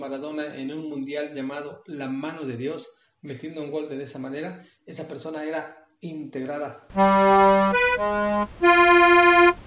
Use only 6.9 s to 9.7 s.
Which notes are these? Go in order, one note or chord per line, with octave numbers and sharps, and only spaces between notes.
G3
B4
G#3
F4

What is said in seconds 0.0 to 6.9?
Maradona en un mundial llamado La mano de Dios, metiendo un gol de esa manera, esa persona era integrada